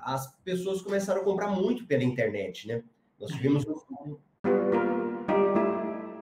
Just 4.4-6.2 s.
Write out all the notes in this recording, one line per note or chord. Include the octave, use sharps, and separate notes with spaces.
G3 B3 F4 F#4
A#3 F4 A#4
G3 D#4 F4 G4
A3 E4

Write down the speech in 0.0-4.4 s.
As pessoas começaram a comprar muito pela internet, né? Nós tivemos um,